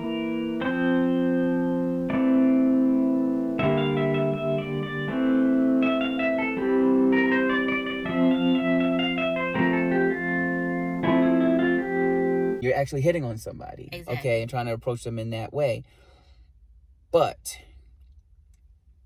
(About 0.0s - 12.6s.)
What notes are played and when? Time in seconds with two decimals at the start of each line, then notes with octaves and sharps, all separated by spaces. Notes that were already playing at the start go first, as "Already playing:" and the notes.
Already playing: E3 A#3 A#4
0.61 F3 C4 C5
2.10 E3 A3 C4 D5
3.59 D3 G3 A#3 E5
3.77 F5
3.97 E5
4.14 E5
4.34 E5
4.58 D5
4.83 D5
5.08 E3 A3 C4
5.82 E5
6.01 F5
6.19 E5
6.38 A4
6.57 E3 G3 C4 G4
7.12 A#4
7.26 A#4
7.32 C5
7.49 D5
7.68 D5
7.86 D5
8.05 F3 C4 E5
8.31 F5
8.55 E5
8.80 E5
8.99 F5
9.18 E5
9.36 C5
9.54 F3 A3 C4 A#4
9.73 A4
9.91 G4
10.10 F4
11.03 F3 A3 C4 E4
11.22 E4
11.40 E4
11.59 F4
11.78 G4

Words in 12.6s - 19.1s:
You're actually hitting on somebody. Exactly. Okay, and trying to approach them in that way. But